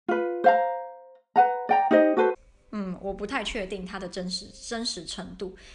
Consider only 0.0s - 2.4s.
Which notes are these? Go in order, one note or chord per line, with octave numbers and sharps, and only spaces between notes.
F4 B4
C5 F5 A#5
B4 F#5 A#5
D5 G5 A#5
D#4 G4 C5 D#5
F#4 A4 B4 C5